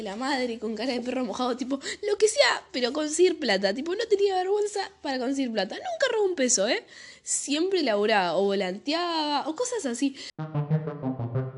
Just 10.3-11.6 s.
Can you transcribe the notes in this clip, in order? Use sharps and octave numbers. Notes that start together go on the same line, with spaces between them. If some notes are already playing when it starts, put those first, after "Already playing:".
D#3
D3
D#3
D3
C3
A#2
C3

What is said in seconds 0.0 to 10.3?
la madre con cara de perro mojado, tipo, lo que sea, pero conseguir plata. Tipo, no tenía vergüenza para conseguir plata. Nunca robó un peso, ¿eh? Siempre laburaba o volanteaba o cosas así.